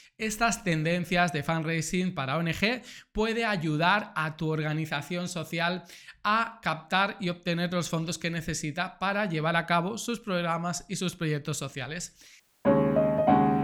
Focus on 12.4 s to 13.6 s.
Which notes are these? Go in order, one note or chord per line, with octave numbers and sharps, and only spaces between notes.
D#2 C#3 G#3 C#5
D#5
D#5
D#2 C#3 G#3 F#5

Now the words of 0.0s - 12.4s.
Estas tendencias de fundraising para ONG puede ayudar a tu organización social a captar y obtener los fondos que necesita para llevar a cabo sus programas y sus proyectos sociales.